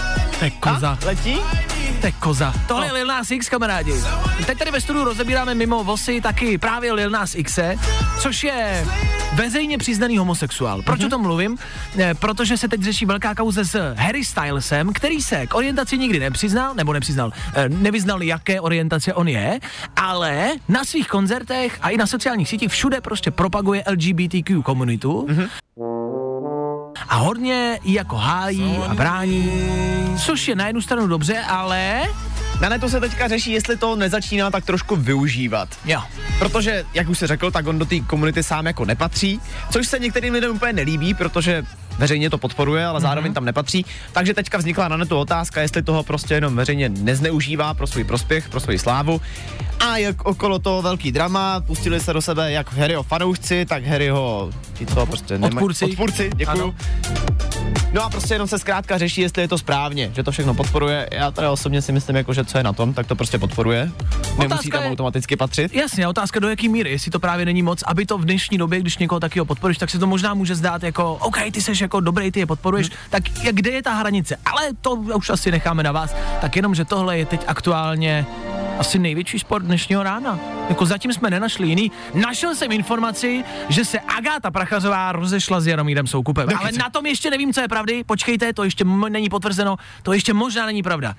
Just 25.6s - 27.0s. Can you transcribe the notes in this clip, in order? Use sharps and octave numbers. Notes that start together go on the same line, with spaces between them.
A#2
C3
D3